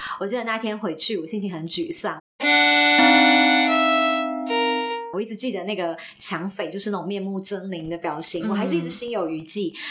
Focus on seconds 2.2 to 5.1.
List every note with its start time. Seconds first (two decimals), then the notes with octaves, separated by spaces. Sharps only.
2.42 D4 F#5
2.98 C4 D#4 F5
3.69 E5
4.48 A#4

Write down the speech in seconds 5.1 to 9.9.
我一直记得那个抢匪就是那种面目狰狞的表情，嗯、我还是一直心有余悸。